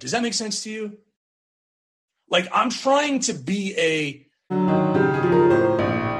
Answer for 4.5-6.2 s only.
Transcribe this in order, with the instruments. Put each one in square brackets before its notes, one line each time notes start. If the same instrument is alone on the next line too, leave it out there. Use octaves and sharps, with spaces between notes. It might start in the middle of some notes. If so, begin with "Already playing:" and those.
Already playing: [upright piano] D3 F#3 F#4
D#3
C#3 G4
G#4
F3
A#4
A2 C5
A#1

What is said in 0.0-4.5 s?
Does that make sense to you? Like I'm trying to be a